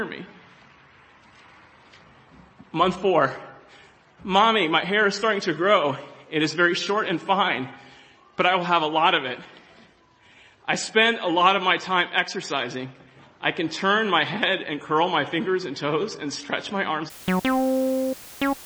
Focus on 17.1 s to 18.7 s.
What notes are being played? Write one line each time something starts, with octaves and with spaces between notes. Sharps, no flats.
F#3
C4
C#4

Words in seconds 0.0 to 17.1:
me. Month four. Mommy, my hair is starting to grow. It is very short and fine, but I will have a lot of it. I spend a lot of my time exercising. I can turn my head and curl my fingers and toes and stretch my arms